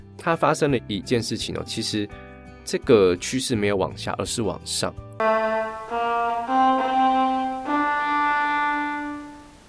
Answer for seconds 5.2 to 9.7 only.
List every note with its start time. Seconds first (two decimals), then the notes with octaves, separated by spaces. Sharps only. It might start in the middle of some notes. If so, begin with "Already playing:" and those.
Already playing: A3
5.89 A#3
6.48 C4
6.79 C4
7.67 D4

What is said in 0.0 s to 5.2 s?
它发生了一件事情哦。其实这个趋势没有往下，而是往上，